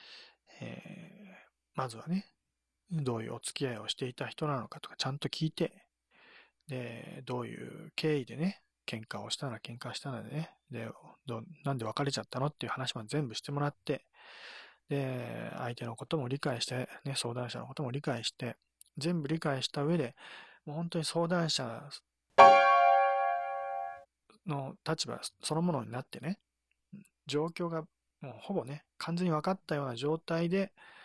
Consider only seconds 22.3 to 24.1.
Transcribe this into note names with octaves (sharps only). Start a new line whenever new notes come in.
C#5 F5 G5 C#6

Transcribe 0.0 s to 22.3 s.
えー、まずはね、どういうお付き合いをしていた人なのかとかちゃんと聞いて、で、どういう経緯でね、喧嘩をしたら喧嘩したのでね、で、どなんで別れちゃったのっていう話も全部してもらって、で、相手のことも理解して、ね、相談者のことも理解して、全部理解した上で、もう本当に相談者